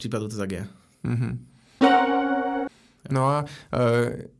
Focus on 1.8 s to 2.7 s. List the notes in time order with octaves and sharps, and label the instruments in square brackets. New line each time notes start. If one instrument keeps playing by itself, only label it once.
[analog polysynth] C4 C#4 A#4 F#5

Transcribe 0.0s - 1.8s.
případů to tak je. Mm-hmm.